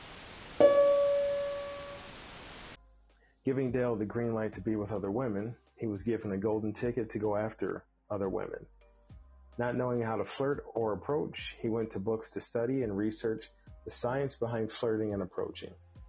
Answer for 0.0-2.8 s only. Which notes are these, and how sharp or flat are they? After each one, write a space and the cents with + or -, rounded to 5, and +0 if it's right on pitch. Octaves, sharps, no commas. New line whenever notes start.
C#5 +40